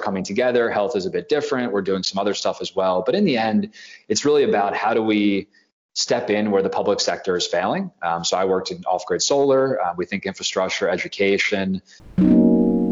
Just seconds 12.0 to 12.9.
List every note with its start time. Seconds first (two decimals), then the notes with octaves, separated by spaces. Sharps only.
12.18 F#3
12.21 D#4
12.24 B3
12.28 C#4
12.31 A#3